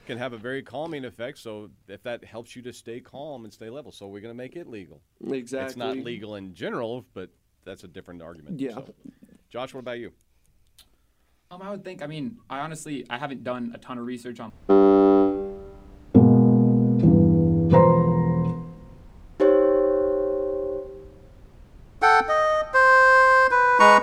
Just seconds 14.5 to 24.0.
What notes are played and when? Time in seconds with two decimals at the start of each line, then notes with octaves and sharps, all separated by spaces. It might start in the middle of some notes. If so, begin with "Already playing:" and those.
14.69 G2
16.14 B2 G#3 A#3 B3
17.03 E2 G2
17.70 E1 F3 B4 C5 A#5 C6
19.40 D#4 G4 C5 C#5
22.02 A4 F#5 G5
22.28 D#5
22.74 C5
23.51 B4
23.80 G#3 B4 A#5 C#6